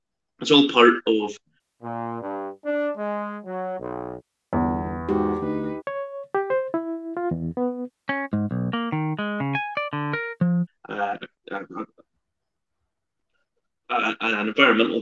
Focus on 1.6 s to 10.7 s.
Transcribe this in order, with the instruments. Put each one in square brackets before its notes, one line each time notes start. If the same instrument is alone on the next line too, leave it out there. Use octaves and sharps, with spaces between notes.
[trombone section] A#2
G2
D4
G#3
F#3
B1
[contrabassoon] G1 [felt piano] E2
[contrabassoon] G#2 [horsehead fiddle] F#4 [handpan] G4
[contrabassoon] D2 [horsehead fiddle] D#4 B4
[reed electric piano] C#5
G4
C5
E4
F4
E2
B3
[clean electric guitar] C#4
G#2
B1
A#3
D#3
G#3
C#3
G#5
D5
D3
A#4
F3